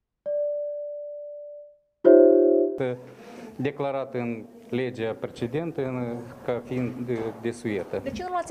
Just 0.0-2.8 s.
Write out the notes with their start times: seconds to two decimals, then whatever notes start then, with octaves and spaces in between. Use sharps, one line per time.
0.26 D5
2.04 D#4 F4 G4 C5 C#5 E5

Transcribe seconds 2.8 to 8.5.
uh, declarat în legea precedentă în, ca fiind de, desuietă. De ce nu l-ați